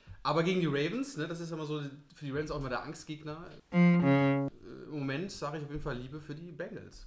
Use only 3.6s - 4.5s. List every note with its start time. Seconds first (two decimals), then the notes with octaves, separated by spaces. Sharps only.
3.73 F3
4.03 C#3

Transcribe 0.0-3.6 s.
Aber gegen die Ravens, ne, das ist immer so für die Ravens auch immer der Angstgegner.